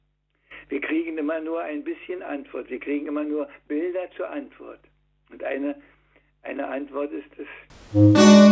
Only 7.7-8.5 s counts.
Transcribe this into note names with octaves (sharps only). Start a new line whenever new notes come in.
G#2
G#3 D4 F#4